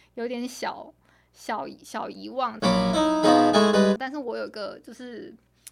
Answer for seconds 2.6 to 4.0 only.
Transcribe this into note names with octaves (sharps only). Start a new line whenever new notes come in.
A#1 F#3 C#4 B5 D6
D#4 E4
B2 F3 C4 D#4 G#4 B5
G#3 A3 E4 G#4 G#5
G3 G#3 B4